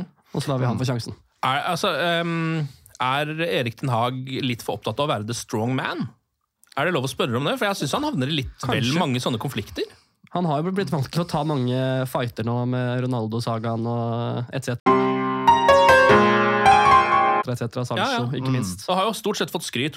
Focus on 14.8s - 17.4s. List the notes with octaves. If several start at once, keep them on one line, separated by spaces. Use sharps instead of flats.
C3 G3 C6
A#5
C#5
C5
A#2 G#3
G5
G#5
C#6
C6
C#6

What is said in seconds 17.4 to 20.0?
etc. Sancho, Ja, ja. ikke minst. Og har jo stort sett fått skryt.